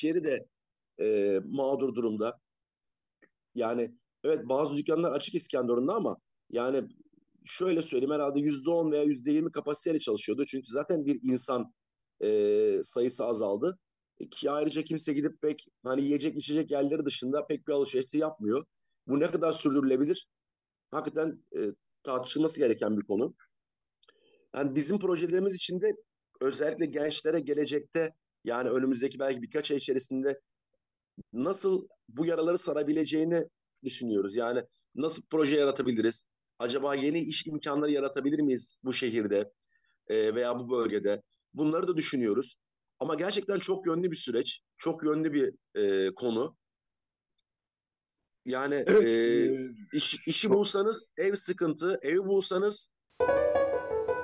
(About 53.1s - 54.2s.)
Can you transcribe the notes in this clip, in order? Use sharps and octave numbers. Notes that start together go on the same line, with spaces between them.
B4
C#5
D5
C#5
B4
A4
B4